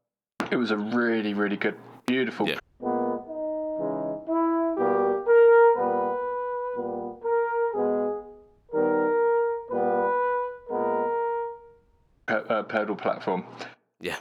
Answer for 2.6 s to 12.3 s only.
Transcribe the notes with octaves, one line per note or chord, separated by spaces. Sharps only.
A#2 G#3 B3
D#4
C#3 E3 G#3
E4
B2 G3 A#3 G4
A#4
A#2 G3 B3 B4
A#2 G3 B3
A#4
B2 G#3 B3 G#4
D#3 G3 B3 A#4
A#2 G3 B3 B4
A#2 G#3 B3 A#4